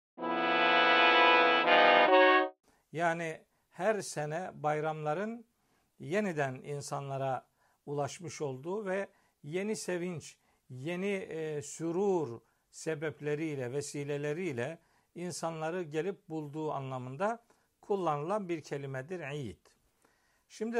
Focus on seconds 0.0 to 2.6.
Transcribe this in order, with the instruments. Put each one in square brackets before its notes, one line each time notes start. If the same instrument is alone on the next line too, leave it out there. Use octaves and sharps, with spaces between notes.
[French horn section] F2 C#3 F3 B3 E4 B4
E3 F3 G3 B3 D#4 F4
D#4 F#4 C#5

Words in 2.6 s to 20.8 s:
Yani her sene bayramların yeniden insanlara ulaşmış olduğu ve yeni sevinç, yeni e, sürur sebepleriyle, vesileleriyle insanları gelip bulduğu anlamında kullanılan bir kelimedir İd. Şimdi